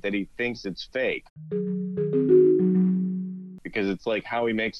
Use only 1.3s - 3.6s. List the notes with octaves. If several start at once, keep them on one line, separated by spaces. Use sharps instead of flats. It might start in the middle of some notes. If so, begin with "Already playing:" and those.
D#3
F#3 G#4
F#3
F#3
D#3 G#4
C4 G#4
D#4 F#4
D#4
F#3
F#3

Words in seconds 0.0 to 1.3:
that he thinks it's fake